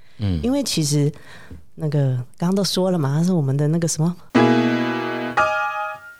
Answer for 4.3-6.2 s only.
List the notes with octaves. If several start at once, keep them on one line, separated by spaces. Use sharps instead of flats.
B2 A#3 E4 G#4
D#5 G#5 D6 F6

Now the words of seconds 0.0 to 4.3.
嗯，因为其实那个刚刚都说了嘛，他是我们的那个什么。